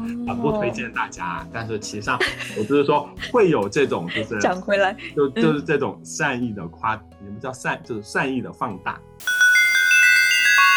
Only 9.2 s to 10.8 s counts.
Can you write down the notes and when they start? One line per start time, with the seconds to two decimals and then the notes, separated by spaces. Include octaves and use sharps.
9.27 F#6
9.41 F#6
9.55 C7
9.75 G6
9.91 E7
10.03 B6
10.16 C7
10.31 F7
10.45 G#6
10.58 C#6